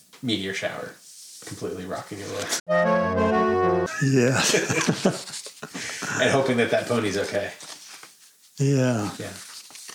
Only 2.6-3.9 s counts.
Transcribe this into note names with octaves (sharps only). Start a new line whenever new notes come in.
F3 D#5
A3 C#5
F#2
A3 C5
F#2 F#4
F#2
F3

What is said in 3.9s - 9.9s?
Yeah, and hoping that that pony's okay. Yeah, Yeah.